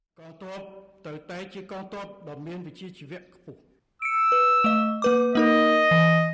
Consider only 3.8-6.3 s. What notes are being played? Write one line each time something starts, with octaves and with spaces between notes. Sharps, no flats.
E6 C#7 D7
B4
A3 D#5
A#3 B4 D6
A#3 D#4 A#4 D#5
E3